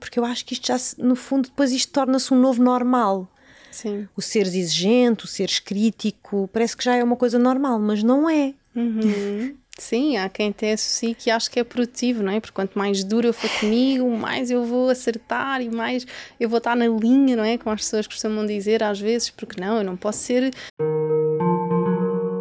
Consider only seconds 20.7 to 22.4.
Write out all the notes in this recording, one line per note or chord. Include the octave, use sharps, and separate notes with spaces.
D#3 A#4
A#4
F3 A5
F3 A#4
F#3
A#4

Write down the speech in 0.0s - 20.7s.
Porque eu acho que isto já, no fundo, depois isto torna-se um novo normal. Sim. O seres exigente, o seres crítico, parece que já é uma coisa normal, mas não é. Uhum. Sim, há quem até associe que acho que é produtivo, não é? Porque quanto mais duro eu for comigo, mais eu vou acertar e mais eu vou estar na linha, não é? Como as pessoas costumam dizer às vezes, porque não, eu não posso ser